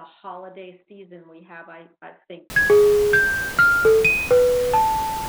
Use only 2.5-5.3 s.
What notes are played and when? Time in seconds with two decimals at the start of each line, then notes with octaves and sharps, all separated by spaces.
2.56 G#6
2.70 G#4
3.13 G6
3.59 F6
3.85 A4
4.05 D#7
4.31 B4
4.74 A5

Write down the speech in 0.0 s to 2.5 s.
holiday season. We have, I, I think,